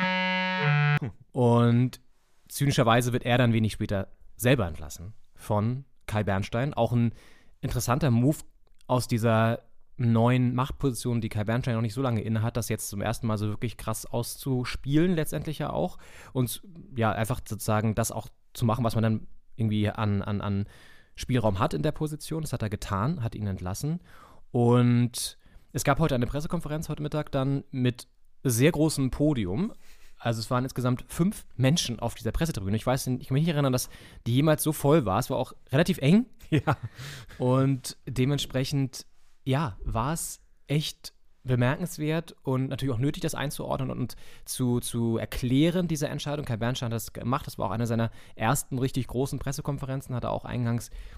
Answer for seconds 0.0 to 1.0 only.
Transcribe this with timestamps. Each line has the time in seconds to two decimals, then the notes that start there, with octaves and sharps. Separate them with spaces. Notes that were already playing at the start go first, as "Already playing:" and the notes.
Already playing: F#3
0.59 D3